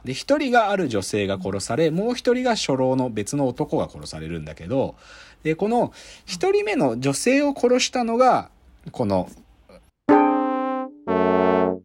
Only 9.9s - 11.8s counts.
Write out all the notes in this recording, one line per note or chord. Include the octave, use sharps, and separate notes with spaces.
C4 D4 G#4 G5
F#2 A3